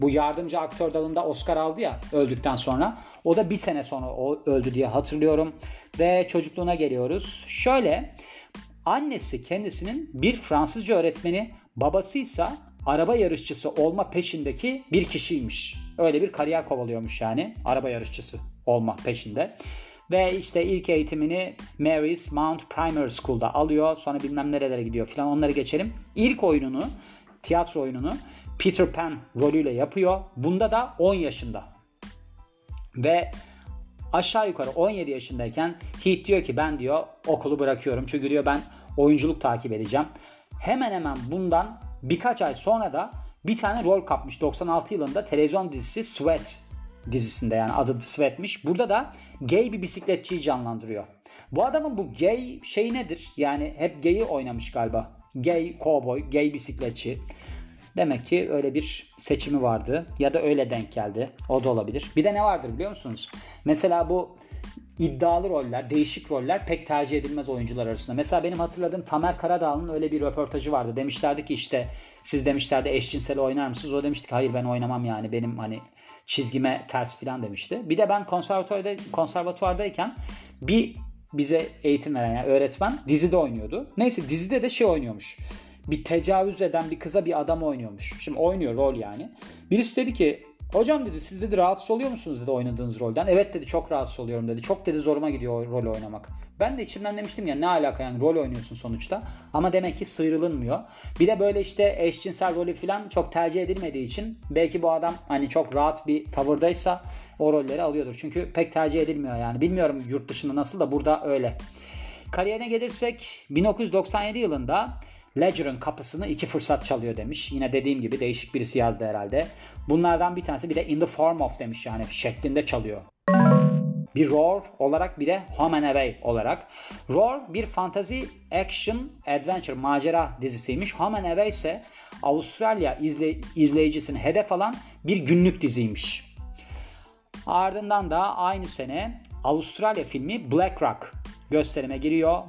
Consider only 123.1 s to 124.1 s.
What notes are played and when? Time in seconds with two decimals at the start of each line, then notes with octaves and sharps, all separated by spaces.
123.28 F#3
123.34 A#3
123.40 D3
123.45 G3
123.51 D#3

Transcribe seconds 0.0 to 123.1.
Bu yardımcı aktör dalında Oscar aldı ya öldükten sonra. O da bir sene sonra o öldü diye hatırlıyorum. Ve çocukluğuna geliyoruz. Şöyle annesi kendisinin bir Fransızca öğretmeni Babasıysa araba yarışçısı olma peşindeki bir kişiymiş. Öyle bir kariyer kovalıyormuş yani. Araba yarışçısı olma peşinde. Ve işte ilk eğitimini Mary's Mount Primary School'da alıyor. Sonra bilmem nerelere gidiyor falan onları geçelim. İlk oyununu, tiyatro oyununu Peter Pan rolüyle yapıyor. Bunda da 10 yaşında. Ve aşağı yukarı 17 yaşındayken Heath diyor ki ben diyor okulu bırakıyorum. Çünkü diyor ben oyunculuk takip edeceğim. Hemen hemen bundan birkaç ay sonra da bir tane rol kapmış 96 yılında televizyon dizisi Sweat dizisinde yani adı Sweat'miş. Burada da gay bir bisikletçiyi canlandırıyor. Bu adamın bu gay şey nedir? Yani hep gay'i oynamış galiba. Gay cowboy, gay bisikletçi. Demek ki öyle bir seçimi vardı ya da öyle denk geldi. O da olabilir. Bir de ne vardır biliyor musunuz? Mesela bu iddialı roller, değişik roller pek tercih edilmez oyuncular arasında. Mesela benim hatırladığım Tamer Karadağlı'nın öyle bir röportajı vardı. Demişlerdi ki işte siz demişlerdi eşcinsel oynar mısınız? O demişti ki hayır ben oynamam yani benim hani çizgime ters filan demişti. Bir de ben konservatuvarda konservatuvardayken bir bize eğitim veren yani öğretmen dizide oynuyordu. Neyse dizide de şey oynuyormuş. Bir tecavüz eden bir kıza bir adam oynuyormuş. Şimdi oynuyor rol yani. Birisi dedi ki Hocam dedi siz dedi rahatsız oluyor musunuz dedi oynadığınız rolden. Evet dedi çok rahatsız oluyorum dedi. Çok dedi zoruma gidiyor rol oynamak. Ben de içimden demiştim ya ne alaka yani rol oynuyorsun sonuçta. Ama demek ki sıyrılınmıyor. Bir de böyle işte eşcinsel rolü falan çok tercih edilmediği için belki bu adam hani çok rahat bir tavırdaysa o rolleri alıyordur. Çünkü pek tercih edilmiyor yani. Bilmiyorum yurt dışında nasıl da burada öyle. Kariyerine gelirsek 1997 yılında Ledger'ın kapısını iki fırsat çalıyor demiş. Yine dediğim gibi değişik birisi yazdı herhalde. Bunlardan bir tanesi bir de In the Form of demiş yani şeklinde çalıyor.